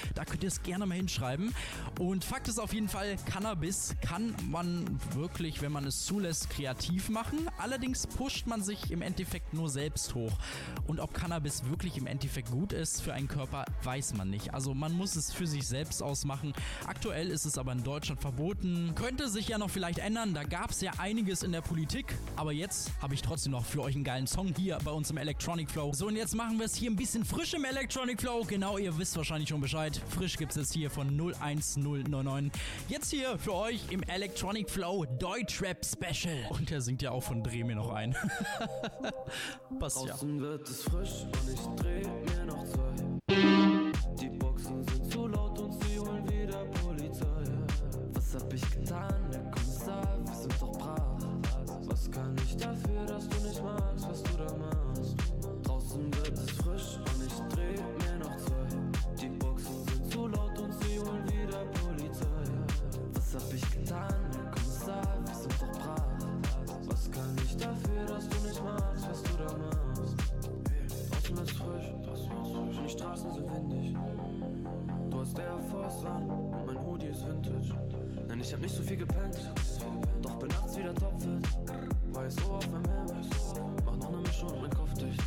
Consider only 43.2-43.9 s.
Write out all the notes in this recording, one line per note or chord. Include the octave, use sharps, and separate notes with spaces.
G3 G4
D#4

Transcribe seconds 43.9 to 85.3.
Die Boxen sind zu laut und sie holen wieder Polizei. Was hab ich getan, Straßen sind windig. Du hast Air Force an und mein Hoodie ist Vintage. Nein, ich hab nicht so viel gepennt, doch bin nachts wieder topfit. Ich so auf meinem Helm, mach mach ne Mischung und mein Kopf dicht.